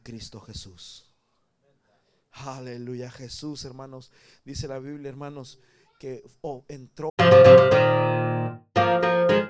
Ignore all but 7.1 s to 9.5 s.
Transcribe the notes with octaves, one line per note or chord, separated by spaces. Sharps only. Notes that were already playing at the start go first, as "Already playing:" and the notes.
C3 F3
C3 F3
C3 F3
C3
A#2 D#3
F3 A#3
F3 A#3
D#3 G#3